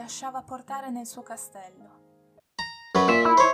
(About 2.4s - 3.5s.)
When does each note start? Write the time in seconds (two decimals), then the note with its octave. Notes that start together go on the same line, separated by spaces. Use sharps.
2.59 A#5
2.95 F#2 F#3 B4
3.08 A#2 E5
3.25 E4
3.37 C5 C#5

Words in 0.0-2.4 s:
lasciava portare nel suo castello.